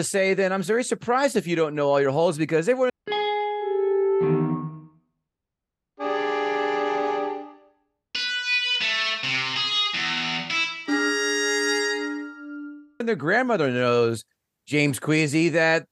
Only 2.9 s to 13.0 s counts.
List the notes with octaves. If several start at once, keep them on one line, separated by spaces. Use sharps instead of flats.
G#4 G#5
G4 A4
E2 D#3
D4 G4 G#4
B4
A3
C3
G#4
E2
E4
D4 G#4 A#5 F6